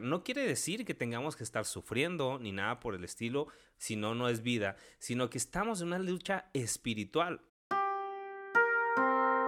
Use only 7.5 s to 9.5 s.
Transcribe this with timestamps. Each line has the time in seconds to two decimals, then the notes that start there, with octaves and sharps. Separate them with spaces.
7.71 G4
8.55 A#4
8.97 C4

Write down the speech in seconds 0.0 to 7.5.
No quiere decir que tengamos que estar sufriendo ni nada por el estilo, si no, no es vida, sino que estamos en una lucha espiritual.